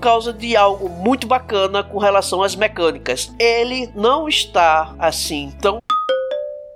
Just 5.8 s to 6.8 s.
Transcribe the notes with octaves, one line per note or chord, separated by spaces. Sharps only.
D#6
C5
D5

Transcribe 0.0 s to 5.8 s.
causa de algo muito bacana com relação às mecânicas. Ele não está assim tão